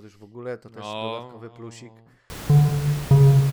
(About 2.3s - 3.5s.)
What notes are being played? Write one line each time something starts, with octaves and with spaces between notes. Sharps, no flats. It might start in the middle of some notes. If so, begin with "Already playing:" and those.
D3
C#3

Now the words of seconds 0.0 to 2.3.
już w ogóle to też o, dodatkowy plusik.